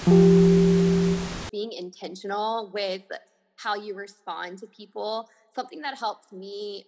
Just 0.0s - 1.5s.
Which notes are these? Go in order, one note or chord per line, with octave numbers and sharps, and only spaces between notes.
F3 G4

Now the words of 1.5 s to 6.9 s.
being intentional with how you respond to people. Something that helps me